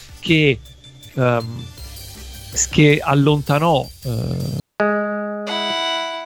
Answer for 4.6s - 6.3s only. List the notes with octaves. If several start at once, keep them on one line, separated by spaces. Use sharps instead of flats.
G#3
E4 F#5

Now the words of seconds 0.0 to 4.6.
che, ehm, che allontanò eh,